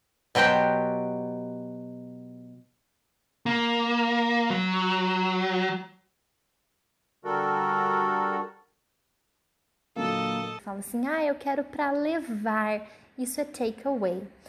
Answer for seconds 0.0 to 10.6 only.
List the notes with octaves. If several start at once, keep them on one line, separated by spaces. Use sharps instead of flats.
B2 F#3 G4 C5 G5
A#3
F#3
D3 G3 F#4 A4 A#4
A#2 D3 F#3 A#3 A4 D#5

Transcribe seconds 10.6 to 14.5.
fala assim, ah, eu quero para levar, isso é take away.